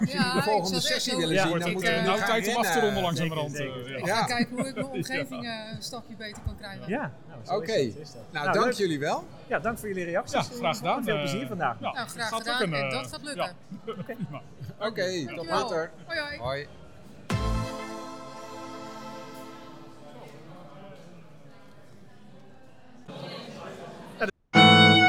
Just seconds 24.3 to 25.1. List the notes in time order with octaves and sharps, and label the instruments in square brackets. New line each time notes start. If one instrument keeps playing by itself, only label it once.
[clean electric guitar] G#2 E3 A3 [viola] F#5